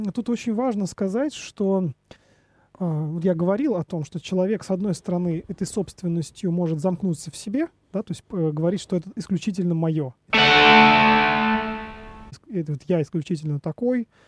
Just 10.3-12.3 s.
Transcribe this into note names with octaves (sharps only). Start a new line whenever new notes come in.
A3 F#5